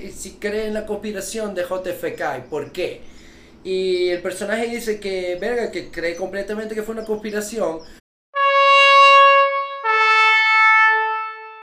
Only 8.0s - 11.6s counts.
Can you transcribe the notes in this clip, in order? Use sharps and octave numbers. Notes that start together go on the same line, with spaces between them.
C#5
A4